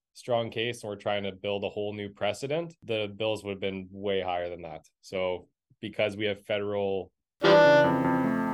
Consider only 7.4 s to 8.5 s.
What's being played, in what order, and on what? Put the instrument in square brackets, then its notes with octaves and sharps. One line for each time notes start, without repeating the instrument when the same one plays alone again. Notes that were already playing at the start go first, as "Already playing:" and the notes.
[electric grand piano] E3 [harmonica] F3 G3 D4
[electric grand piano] C#3
F2
F2
A3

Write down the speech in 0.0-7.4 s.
strong case and we're trying to build a whole new precedent, the bills would have been way higher than that. So because we have federal